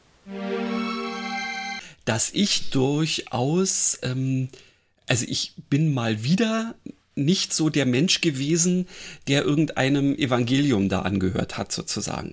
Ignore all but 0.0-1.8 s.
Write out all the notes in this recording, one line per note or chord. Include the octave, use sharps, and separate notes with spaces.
G3 A#3
C#6 E6
G5 C7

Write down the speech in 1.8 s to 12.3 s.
dass ich durchaus, ähm, also ich bin mal wieder nicht so der Mensch gewesen, der irgendeinem Evangelium da angehört hat, sozusagen.